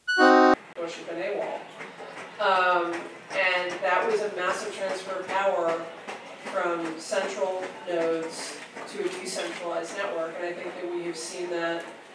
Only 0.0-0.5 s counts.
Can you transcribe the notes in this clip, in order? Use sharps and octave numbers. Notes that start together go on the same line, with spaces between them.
F#6
C4 D#4 F#4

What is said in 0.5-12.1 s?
Bush had been AWOL. Um, and that was a massive transfer of power from central nodes to a decentralized network, and I think that we have seen that